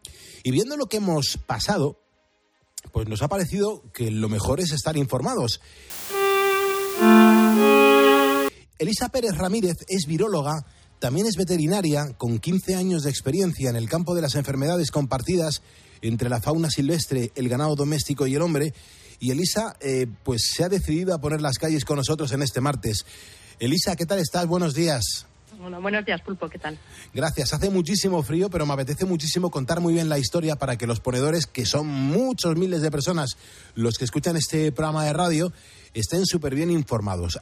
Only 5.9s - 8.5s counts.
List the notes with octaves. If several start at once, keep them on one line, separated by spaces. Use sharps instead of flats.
G4
A3 F4
C#4 G#4